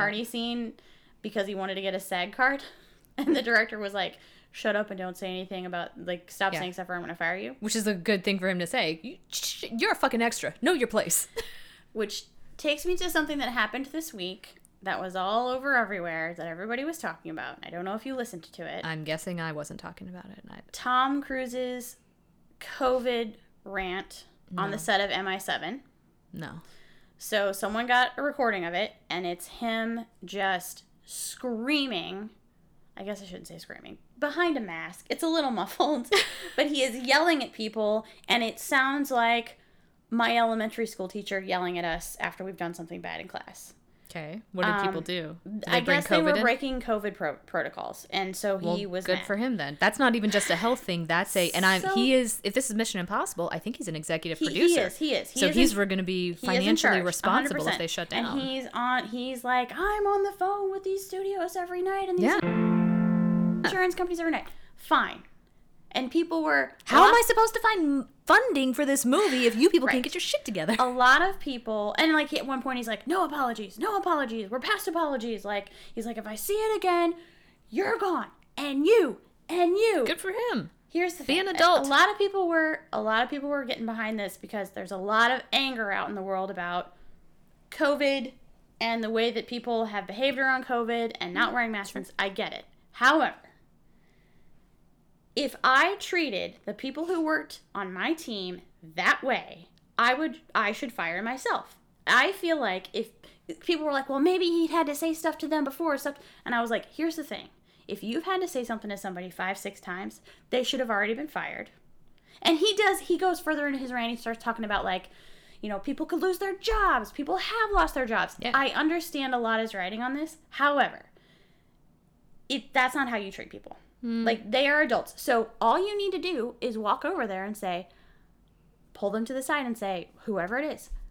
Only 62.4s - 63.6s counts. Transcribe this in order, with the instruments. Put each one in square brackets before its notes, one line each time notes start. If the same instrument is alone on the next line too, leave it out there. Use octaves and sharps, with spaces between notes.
[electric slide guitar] F3 A3